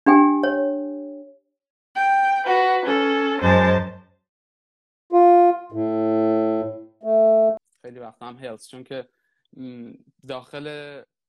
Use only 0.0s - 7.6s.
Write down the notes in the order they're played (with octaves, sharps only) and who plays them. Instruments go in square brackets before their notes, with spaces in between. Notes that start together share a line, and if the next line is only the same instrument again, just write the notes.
[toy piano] D4 G4 G5 G#5
C#5
[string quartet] G5
F#4 B4
C#4 A4
F#2 G#3 C5 A5 A6
[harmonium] F4
A2
A3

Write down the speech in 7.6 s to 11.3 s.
خیلی وقت هم هلس چون که داخل